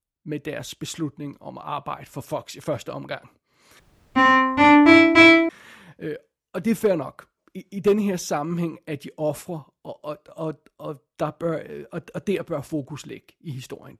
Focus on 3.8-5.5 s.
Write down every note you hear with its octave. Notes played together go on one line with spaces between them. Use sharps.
C4
D4
E4
E4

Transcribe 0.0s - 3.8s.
med deres beslutning om at arbejde for Fox i første omgang.